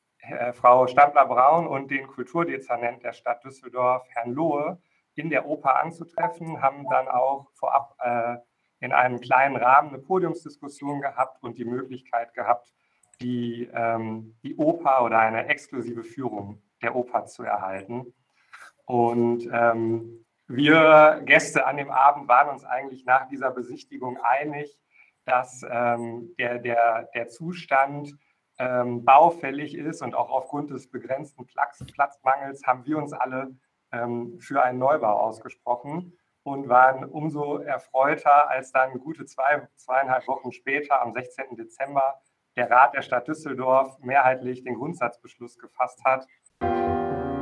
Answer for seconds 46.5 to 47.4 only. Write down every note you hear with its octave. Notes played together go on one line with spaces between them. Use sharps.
E2 F4 G4
E2
C#3